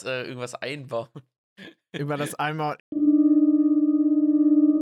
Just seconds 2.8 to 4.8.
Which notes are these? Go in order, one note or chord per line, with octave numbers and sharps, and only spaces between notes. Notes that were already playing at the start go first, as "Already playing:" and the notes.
D4 D#4